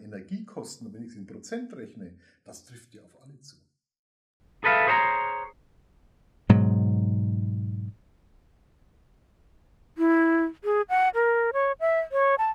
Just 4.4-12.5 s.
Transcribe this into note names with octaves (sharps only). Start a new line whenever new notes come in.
G#4 A4 B4 E5 F5
G#4 C5 C#5 A5 A#5
G#2 B2 F#3
E4
G#4
F#5
A#4
C#5
E5
C#5
A5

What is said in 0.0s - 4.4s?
Energiekosten, wenn ich es in Prozent rechne, das trifft ja auf alle zu.